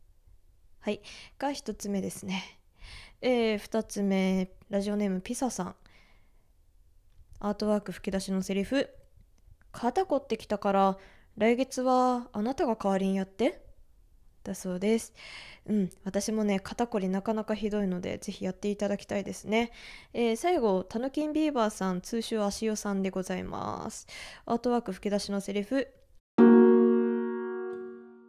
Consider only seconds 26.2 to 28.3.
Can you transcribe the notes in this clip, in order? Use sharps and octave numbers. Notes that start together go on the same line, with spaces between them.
A#3 F#4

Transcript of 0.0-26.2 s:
はい。が1つ目ですね。えー、2つ目ラジオネームピサさん。アートワーク吹き出しのセリフ肩凝ってきたから来月はあなたが代わりにやって。だそうです。うん、私もね、肩こりなかなかひどいので、ぜひやっていただきたいですね。えー最後、タヌキンビーバーさん、通称足代さんでございます。アートワーク吹き出しのセリフ、